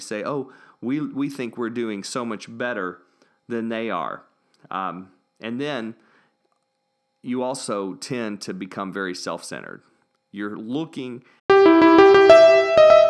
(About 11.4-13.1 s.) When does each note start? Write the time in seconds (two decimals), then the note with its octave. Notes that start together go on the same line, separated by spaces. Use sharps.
11.50 G4
11.66 E4
11.82 E4
11.98 G4
12.14 G4
12.30 E5
12.77 D#5
12.90 E5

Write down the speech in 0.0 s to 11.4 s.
say, oh, we, we think we're doing so much better than they are. Um, and then you also tend to become very self centered. You're looking